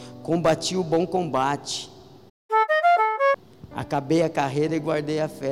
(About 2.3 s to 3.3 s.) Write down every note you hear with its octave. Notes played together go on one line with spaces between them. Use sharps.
A4
D#5
F5
A4
C#5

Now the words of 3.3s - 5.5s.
acabei a carreira e guardei a fé.